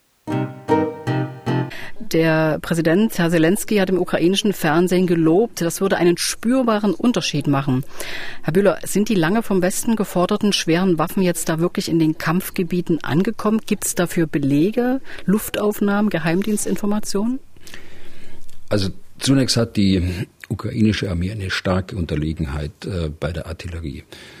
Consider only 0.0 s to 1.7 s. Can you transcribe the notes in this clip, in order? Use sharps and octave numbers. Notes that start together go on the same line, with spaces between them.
C3 G3 D#4
G2 D#3 C4 D#4 A#4
C3 F3 C4 D#4
C3 F3 C4 D#4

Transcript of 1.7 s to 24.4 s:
Der Präsident Herr Zelensky hat im ukrainischen Fernsehen gelobt, das würde einen spürbaren Unterschied machen. Herr Bühler, sind die lange vom Westen geforderten schweren Waffen jetzt da wirklich in den Kampfgebieten angekommen? Gibt es dafür Belege, Luftaufnahmen, Geheimdienstinformationen? Also zunächst hat die ukrainische Armee eine starke Unterlegenheit äh, bei der Artillerie.